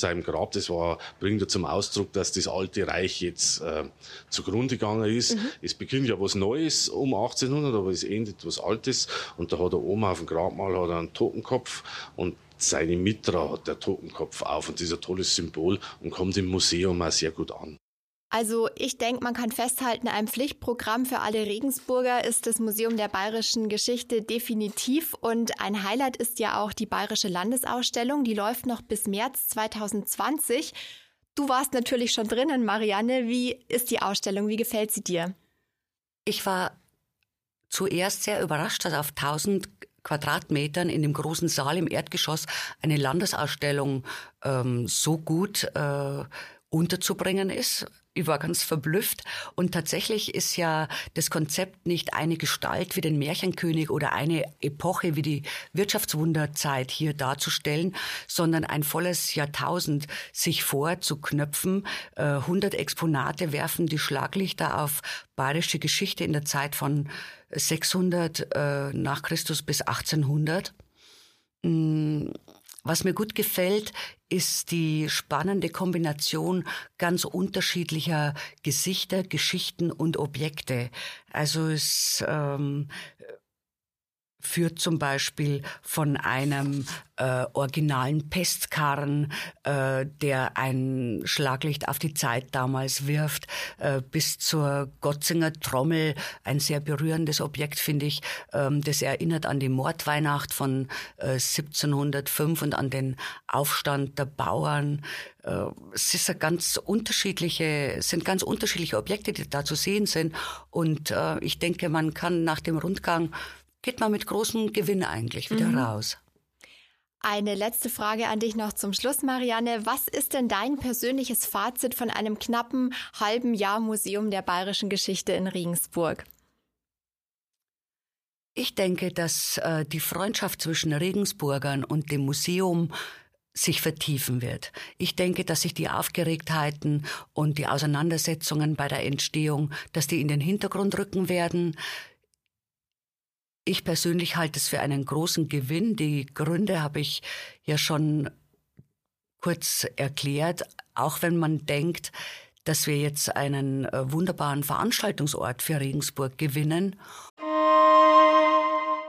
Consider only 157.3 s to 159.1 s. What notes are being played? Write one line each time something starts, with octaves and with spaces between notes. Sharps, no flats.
D#4 C6